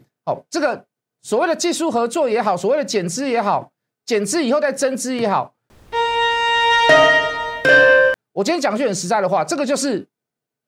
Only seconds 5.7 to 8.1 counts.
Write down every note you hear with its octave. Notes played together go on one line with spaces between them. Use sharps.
A#4
D#5
C5 D5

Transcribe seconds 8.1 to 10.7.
我今天讲句很实在的话，这个就是